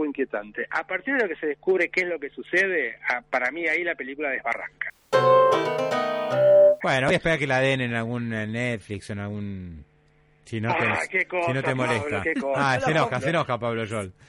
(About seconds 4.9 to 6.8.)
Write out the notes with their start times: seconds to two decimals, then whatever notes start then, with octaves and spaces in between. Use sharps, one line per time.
5.13 C3 F#3 B3 A4 C5
5.52 D#3 A3 E4 G4
5.65 B3
5.78 C4
5.91 D#3 A3 B3 D#4
6.31 C3 E3 G3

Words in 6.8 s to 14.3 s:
Bueno, voy a esperar que la den en algún Netflix o en algún... Si no, te, ah, si no te molesta. ah, se enoja, se enoja Pablo Joel.